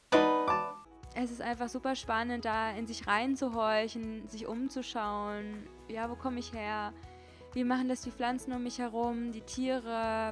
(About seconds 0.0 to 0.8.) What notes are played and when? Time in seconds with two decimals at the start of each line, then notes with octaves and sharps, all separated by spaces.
0.12 B3 D4 D#4 B4 D#5 B5
0.48 A5 D6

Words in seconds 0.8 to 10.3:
es ist einfach super spannend, da in sich reinzuhorchen, sich umzuschauen. Ja, wo komme ich her? Wie machen das die Pflanzen um mich herum, die Tiere?